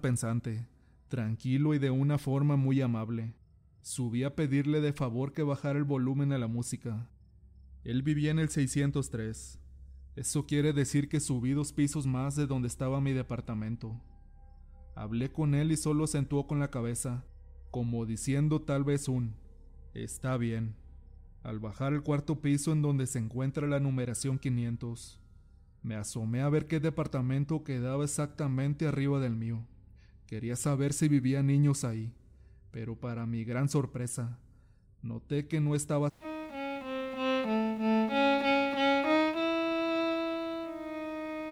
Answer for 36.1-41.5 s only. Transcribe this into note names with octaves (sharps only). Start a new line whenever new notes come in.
D#4
C#4
C4
C4
A3
A3
C#4
C#4
C#4
D#4
E4
D#4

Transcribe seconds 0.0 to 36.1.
pensante, tranquilo y de una forma muy amable, subí a pedirle de favor que bajara el volumen a la música. Él vivía en el 603. Eso quiere decir que subí dos pisos más de donde estaba mi departamento. Hablé con él y solo acentuó con la cabeza, como diciendo tal vez un Está bien. Al bajar el cuarto piso en donde se encuentra la numeración 500, me asomé a ver qué departamento quedaba exactamente arriba del mío. Quería saber si vivían niños ahí, pero para mi gran sorpresa, noté que no estaba